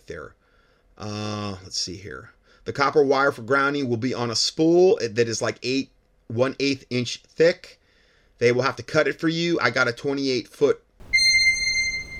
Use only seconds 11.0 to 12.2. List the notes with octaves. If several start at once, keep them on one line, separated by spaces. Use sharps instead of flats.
C7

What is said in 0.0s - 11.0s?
there. Uh, let's see here. The copper wire for grounding will be on a spool that is like eight one eighth inch thick. They will have to cut it for you. I got a 28 foot